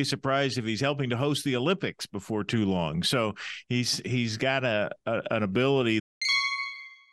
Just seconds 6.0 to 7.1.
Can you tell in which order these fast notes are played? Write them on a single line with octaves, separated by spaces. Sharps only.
C7 C#7 C#6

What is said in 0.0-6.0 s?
be surprised if he's helping to host the Olympics before too long. So he's he's got a, a an ability